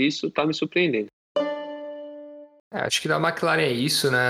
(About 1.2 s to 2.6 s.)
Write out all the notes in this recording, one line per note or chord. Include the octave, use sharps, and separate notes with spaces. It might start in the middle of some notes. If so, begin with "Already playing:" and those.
D4 D5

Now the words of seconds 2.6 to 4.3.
É, acho que da McLaren é isso, né?